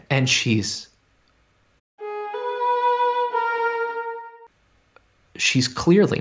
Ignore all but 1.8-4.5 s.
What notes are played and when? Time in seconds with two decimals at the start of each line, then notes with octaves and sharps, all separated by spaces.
2.00 G#4
2.33 B4
3.32 A#4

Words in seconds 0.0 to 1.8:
and she's